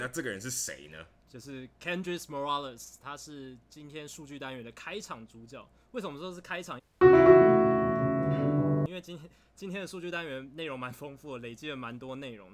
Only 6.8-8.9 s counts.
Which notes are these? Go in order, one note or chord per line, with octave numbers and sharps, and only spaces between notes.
C#3 F#4
E4
E3 F#4
A3
C#3
E2
C#3
G1
D3
G1